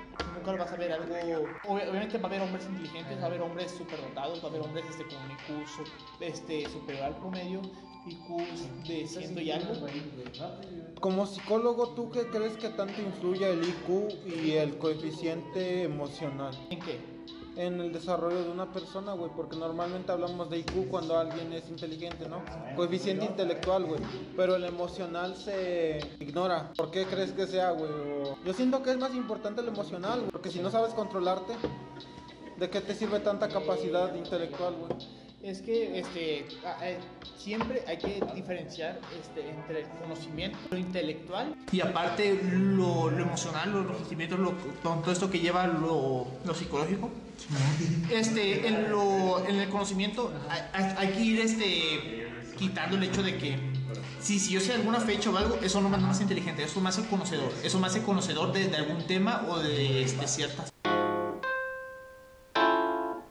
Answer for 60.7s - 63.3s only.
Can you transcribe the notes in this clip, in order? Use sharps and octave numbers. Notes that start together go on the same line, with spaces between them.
G#2 F3 F#4
C5
C#4 E4 F4 A4 F5 G5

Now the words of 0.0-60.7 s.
nunca vas a ver algo. obvi- obviamente va a haber hombres inteligentes, va a haber hombres superdotados, va a haber hombres este, con un IQ este, superior al promedio, IQ de ciento y algo. Como psicólogo, ¿tú qué crees que tanto influye el IQ y el coeficiente emocional ¿En qué? En el desarrollo de una persona, güey? Porque normalmente hablamos de IQ cuando alguien es inteligente, ¿no? Coeficiente intelectual, güey. Pero el emocional se ignora. ¿Por qué crees que sea, güey? O- Yo siento que es más importante el emocional, güey. Porque si no sabes controlarte, ¿de qué te sirve tanta capacidad intelectual, güey? Es que este, a- eh, siempre hay que diferenciar este, entre el conocimiento, lo intelectual y aparte lo, lo emocional, los, los sentimientos, lo- todo esto que lleva lo, lo psicológico. Este, en, lo, en el conocimiento hay, hay- que ir este, quitando el hecho de que si, si yo sé alguna fecha o algo, eso no me hace más inteligente, eso me hace conocedor, eso me hace conocedor de, de algún tema o de este, ciertas